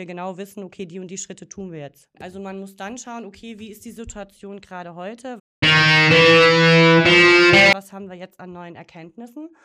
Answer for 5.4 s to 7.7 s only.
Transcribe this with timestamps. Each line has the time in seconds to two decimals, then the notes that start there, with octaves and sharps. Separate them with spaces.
5.63 D#3
6.10 E3
7.06 F3
7.53 G3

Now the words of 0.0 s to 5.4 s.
genau wissen, okay, die und die Schritte tun wir jetzt. Also man muss dann schauen, okay, wie ist die Situation gerade heute?